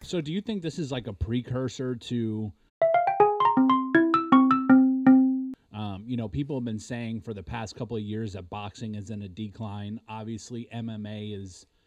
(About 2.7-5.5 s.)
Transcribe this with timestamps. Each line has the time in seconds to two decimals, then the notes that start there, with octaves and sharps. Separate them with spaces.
2.82 E5
2.94 F5
3.07 G5
3.20 G#4 G#5
3.40 C6
3.45 A#5
3.57 C4
3.70 C6
3.95 E4 G#6
4.14 E6
4.32 C4 C#6
4.51 E6
4.70 C4
5.07 C4